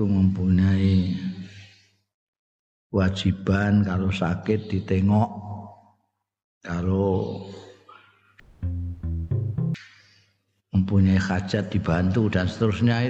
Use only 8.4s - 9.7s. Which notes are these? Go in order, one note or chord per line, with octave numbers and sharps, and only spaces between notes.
F2
E2
G#2 C3
C3 E3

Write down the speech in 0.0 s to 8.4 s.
mempunyai kewajiban kalau sakit ditengok, kalau